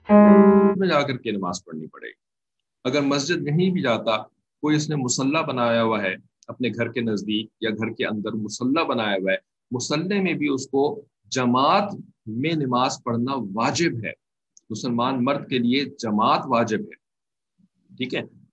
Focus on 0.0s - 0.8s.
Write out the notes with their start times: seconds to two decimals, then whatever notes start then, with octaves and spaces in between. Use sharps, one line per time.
0.09 G#3
0.25 G3